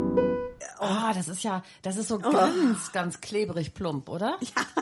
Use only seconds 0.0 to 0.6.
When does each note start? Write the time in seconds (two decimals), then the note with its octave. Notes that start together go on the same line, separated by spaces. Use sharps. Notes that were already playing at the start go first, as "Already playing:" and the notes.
Already playing: F#2 E3 G3 B3
0.17 B4